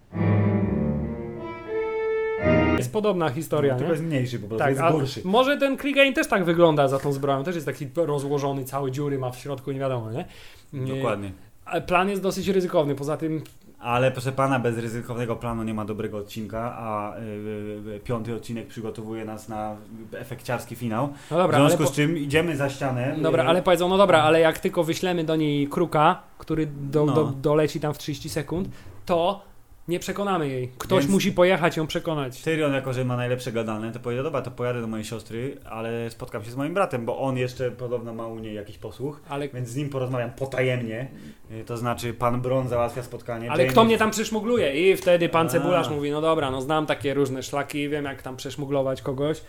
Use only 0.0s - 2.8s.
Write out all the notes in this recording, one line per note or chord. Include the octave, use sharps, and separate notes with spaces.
G#2 E3 F#3 G3 A3
D2
A#2
E4
A4
E2 A#2 D#4 G4 D#5 F5